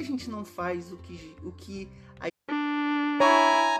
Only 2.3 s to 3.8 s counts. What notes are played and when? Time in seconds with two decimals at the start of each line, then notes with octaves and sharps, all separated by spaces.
2.48 D4
3.20 E4 C#5 G#5 A#5